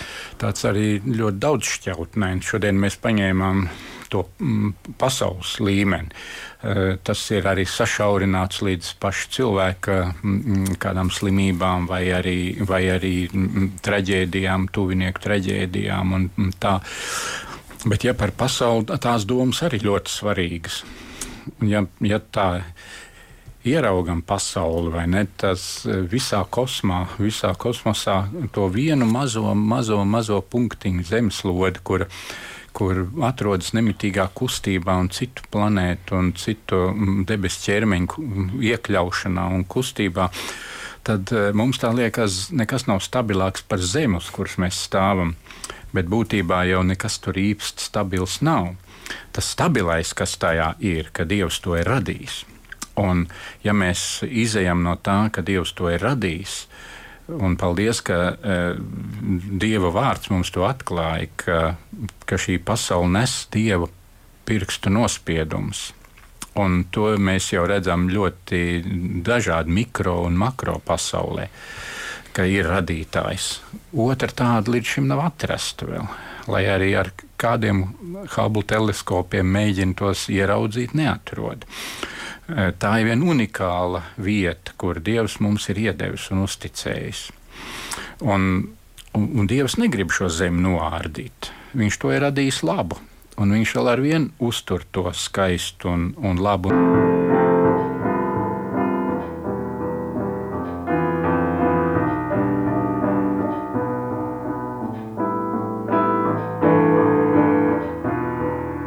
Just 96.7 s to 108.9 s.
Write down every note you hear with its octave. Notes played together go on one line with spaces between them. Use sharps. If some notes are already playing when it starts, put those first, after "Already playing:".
Already playing: C2 C3 F3 A3 C4
C2
C3 F3 A3 C4
C2
C3 G3 B3 F4
C2
C3 G3 B3 F4
E2
B2 G3
E2
B2 G3
F2
E3 B3 F4
F2
E3 B3 F4
B1
B2 G3 D4
B1
B2 G3 D4
B1
B2 B3
B1
B2 B3
A2
G3 B3 E4
A2
G3 B3 E4
A1
G2 E3 A3 D4
A1
G2 E3 A3 D4
E2
B2 B3 F4
E2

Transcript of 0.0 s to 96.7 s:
tāds arī ļoti daudzšķautnēns. Šodien mēs paņēmām to mm, pasaules līmeni. Eh, tas ir arī sašaurināts līdz pašu cilvēka mm, kādām slimībām vai arī, vai arī mm, traģēdijām, tuvinieku traģēdijām un tā. Bet ja par pasauli tās domas arī ļoti svarīgas. Ja, ja tā ieraugam pasauli, vai ne? Tas visā kosmā, visā kosmosā, to vienu mazo, mazo, mazo punktiņu zemeslodi, kur kur atrodas nemitīgā kustībā un citu planētu un citu mm, debesu ķermeņu iekļaušanā un kustībā, tad e, mums tā liekas, nekas nav stabilāks par zemi, uz kuras mēs stāvam. Bet būtībā jau nekas tur īsti stabils nav. Tas stabilais, kas tajā ir, ka Dievs to ir radījis. Un, ja mēs izējām no tā, ka Dievs to ir radījis, Un paldies, ka uh, Dieva vārds mums to atklāja, ka, ka šī pasaule nes Dieva pirkstu nospiedumus. Un to mēs jau redzam ļoti dažādi mikro un makro pasaulē, ka ir radītājs. Otra tāda līdz šim nav atrasta vēl, lai arī ar kādiem Hubble teleskopiem mēģina tos ieraudzīt, neatrod. Eh, tā ir viena unikāla vieta, kur Dievs mums ir iedevis un uzticējis. Un, un, un Dievs negrib šo zemi noārdīt. Viņš to ir radījis labu. Un viņš vēl ar vienu uztur to skaistu un, un labu.